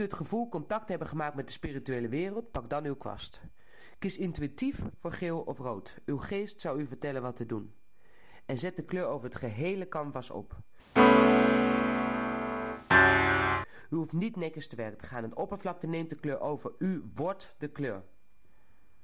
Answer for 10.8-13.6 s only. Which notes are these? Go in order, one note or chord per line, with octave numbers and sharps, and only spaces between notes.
C2 A3 B3 C#4 B5 D#6
C2 F#2 A5 G6 A6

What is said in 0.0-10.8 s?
het gevoel contact hebben gemaakt met de spirituele wereld, pak dan uw kwast. Kies intuïtief voor geel of rood. Uw geest zou u vertellen wat te doen. En zet de kleur over het gehele canvas op.